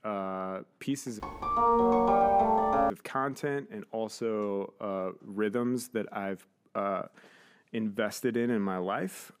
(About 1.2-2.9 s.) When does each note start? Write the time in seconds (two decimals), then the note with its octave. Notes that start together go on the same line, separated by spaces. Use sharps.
1.23 C#6
1.42 D6
1.56 A#3
1.79 F#3
1.92 C#6
2.07 G3
2.21 G5
2.39 A3
2.58 D5
2.72 C#3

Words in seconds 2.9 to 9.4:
of content and also uh, rhythms that I've uh, invested in in my life.